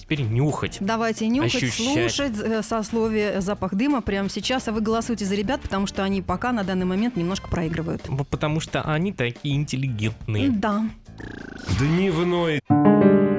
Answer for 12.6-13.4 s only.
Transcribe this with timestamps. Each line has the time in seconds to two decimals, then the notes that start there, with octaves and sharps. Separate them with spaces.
12.70 D3
12.85 G#3
13.01 G3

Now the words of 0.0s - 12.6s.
теперь нюхать. Давайте нюхать, Ощущать. слушать э, сословие запах дыма прямо сейчас, а вы голосуйте за ребят, потому что они пока на данный момент немножко проигрывают. Потому что они такие интеллигентные. Да. Дневной